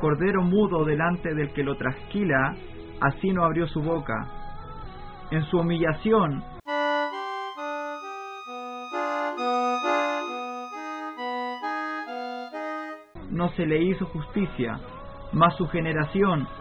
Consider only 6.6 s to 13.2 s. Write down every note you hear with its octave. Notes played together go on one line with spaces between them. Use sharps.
D4 B5
G4 C6
D4 D#6
G4
B3
D4 F4 G#4
B3 D#6
D4 F4 G#4
B3
D#4 G#4
B3 B5
D#4 G#4 G#5
B3 F5
D#4 G#4 D#5